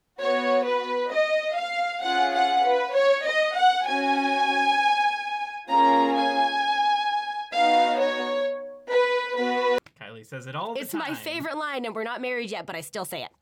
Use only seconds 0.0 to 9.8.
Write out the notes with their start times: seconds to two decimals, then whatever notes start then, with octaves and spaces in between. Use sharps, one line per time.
0.21 B3 F#4 C#5
0.66 B4
1.13 D#5
1.58 F5
2.04 C#4 F4 G#4 F#5
2.35 F#5
2.65 B4
2.96 C#5
3.27 D#5
3.57 F#5
3.87 C#4 F#4 G#5
5.71 A#3 C#4 F4 G#4 A#5
6.17 G#5
7.54 B3 D#4 F#4 F5
8.00 C#5
8.91 B4
9.37 B3 F#4 B4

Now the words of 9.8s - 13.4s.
Kylie says it all the It's time. my favorite line, and we're not married yet, but I still say it.